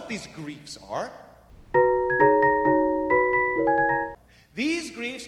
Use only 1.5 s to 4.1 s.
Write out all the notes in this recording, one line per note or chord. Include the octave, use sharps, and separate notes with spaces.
F#4 B4 A#5 A#6
G#6
D#4 G#4 C#5 A#5 A#6
A#5 A#6
D#4 F#4 C#5 A#5 A#6
F#4 B4 B5 B6
B5 B6
E4 A#4 C#5
G#5 G#6
G#5 G#6
A#5 A#6